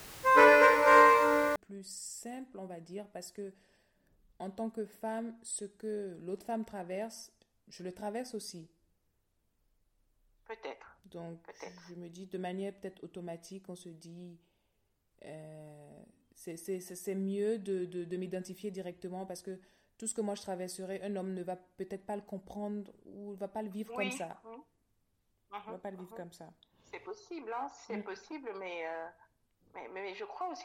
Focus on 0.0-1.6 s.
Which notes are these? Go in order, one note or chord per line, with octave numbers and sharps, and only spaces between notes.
C5
D4 A4 B4
A#4 C5
D4
A#4 C5
D4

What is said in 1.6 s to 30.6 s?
plus simple, on va dire, parce que en tant que femme, ce que l'autre femme traverse, je le traverse aussi. Peut-être. Donc, je me dis de manière peut-être automatique, on se dit, euh, c'est mieux de, de, m'identifier directement parce que tout ce que moi je traverserai, un homme ne va peut-être pas le comprendre ou ne va pas le vivre comme ça. Oui. Ne va pas le vivre comme ça. C'est possible, hein, c'est mm. possible, mais, euh, mais, mais, je crois aussi